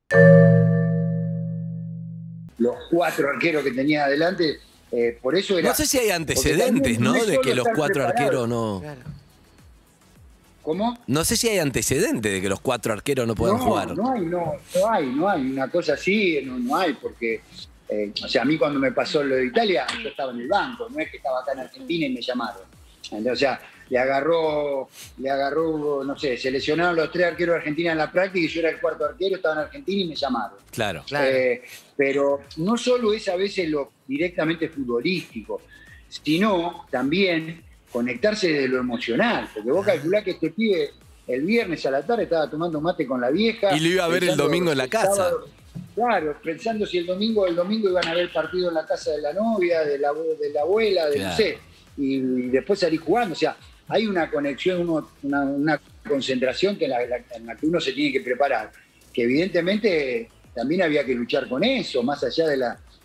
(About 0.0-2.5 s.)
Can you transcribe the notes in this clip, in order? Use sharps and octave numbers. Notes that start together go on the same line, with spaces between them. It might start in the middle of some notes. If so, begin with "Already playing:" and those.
A#2 E3 A#4 C#5 A6